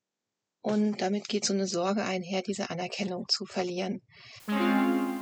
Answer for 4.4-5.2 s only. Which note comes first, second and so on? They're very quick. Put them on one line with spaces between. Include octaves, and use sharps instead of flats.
G#3 C#4 C4 F4